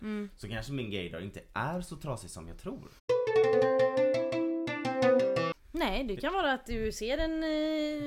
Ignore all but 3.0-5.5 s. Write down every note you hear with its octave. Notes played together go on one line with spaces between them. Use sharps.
B4
A4
F#4
C4
B3
C4
C4
D4
E4
E4
D4
C4
B3
G3
E3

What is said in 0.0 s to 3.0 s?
Mm. Så kanske min gaydar inte är så trasig som jag tror.